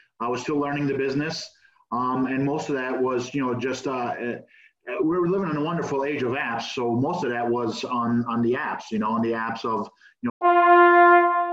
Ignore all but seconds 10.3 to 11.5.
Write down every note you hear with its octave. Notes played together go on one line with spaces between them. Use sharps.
F4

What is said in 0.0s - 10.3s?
I was still learning the business, um, and most of that was, you know, just uh, uh, we were living in a wonderful age of apps. So most of that was on on the apps, you know, on the apps of you